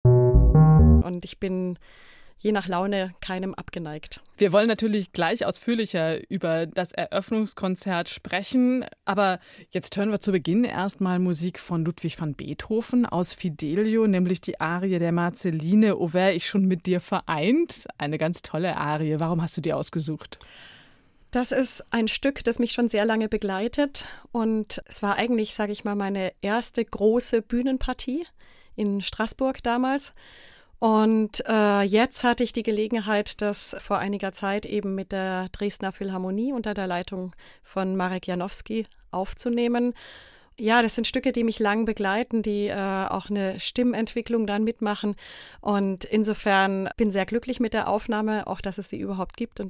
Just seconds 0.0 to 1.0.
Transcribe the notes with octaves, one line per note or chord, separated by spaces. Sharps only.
B2
A1
D#3
D#2